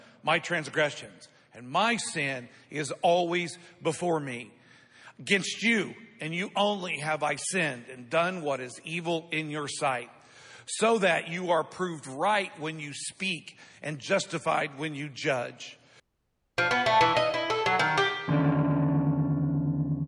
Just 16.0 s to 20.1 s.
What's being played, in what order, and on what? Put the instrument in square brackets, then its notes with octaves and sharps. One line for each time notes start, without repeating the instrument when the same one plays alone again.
[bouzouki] F3
B3
A3
E3
D#5
E4
A4
F#3
D#3
G4
[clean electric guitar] E2 D3 D#3 C#4 D4